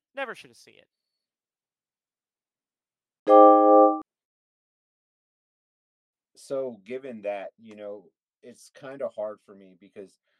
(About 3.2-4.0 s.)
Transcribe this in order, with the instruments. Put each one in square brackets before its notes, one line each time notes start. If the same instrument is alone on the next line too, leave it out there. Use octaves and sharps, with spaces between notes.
[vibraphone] D#4 G#4 C5 D#5 G5 D6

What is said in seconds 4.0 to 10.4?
So, given that, you know, it's kind of hard for me because